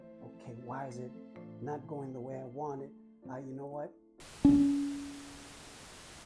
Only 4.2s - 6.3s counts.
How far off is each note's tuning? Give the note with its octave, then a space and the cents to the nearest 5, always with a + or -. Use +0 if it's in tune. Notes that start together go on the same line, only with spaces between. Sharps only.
C#4 +40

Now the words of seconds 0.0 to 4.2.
Okay, why is it not going the way I want it? Uh, you know what?